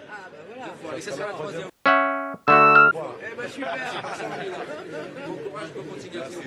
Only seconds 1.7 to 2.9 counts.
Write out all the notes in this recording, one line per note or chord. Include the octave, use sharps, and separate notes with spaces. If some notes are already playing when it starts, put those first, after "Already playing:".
C#4 E5 F#5
D3 A3 F#4 E6
F6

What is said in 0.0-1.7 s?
Ah, bah voilà. Deux fois. Et ça sera la troisième